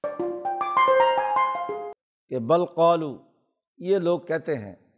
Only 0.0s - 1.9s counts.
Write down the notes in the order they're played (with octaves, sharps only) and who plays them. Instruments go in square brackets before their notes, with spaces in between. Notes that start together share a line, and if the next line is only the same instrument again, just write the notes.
[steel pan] D5
F4
G5
D6
C6
C5
A#5
G#5
C6
F5
G#4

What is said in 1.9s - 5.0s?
کہ بل قالو، یہ لوگ کہتے ہیں